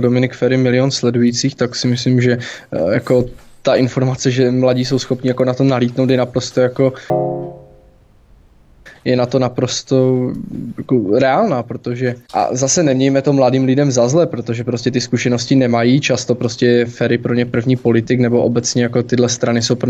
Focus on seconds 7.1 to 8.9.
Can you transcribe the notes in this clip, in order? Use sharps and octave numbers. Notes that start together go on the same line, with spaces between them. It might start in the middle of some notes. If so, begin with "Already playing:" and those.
Already playing: C#3 F3 G#4 C5 D#5 F#5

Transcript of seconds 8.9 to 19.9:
je na to naprosto jako reálná, protože a zase nemějme to mladým lidem za zle, protože prostě ty zkušenosti nemají, často prostě Ferry pro ně první politik, nebo obecně jako tyhle strany jsou pro